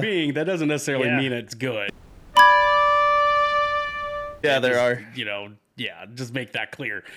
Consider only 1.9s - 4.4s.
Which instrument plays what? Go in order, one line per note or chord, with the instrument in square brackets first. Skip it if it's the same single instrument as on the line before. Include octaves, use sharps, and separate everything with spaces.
[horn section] D5 [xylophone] B5 G#6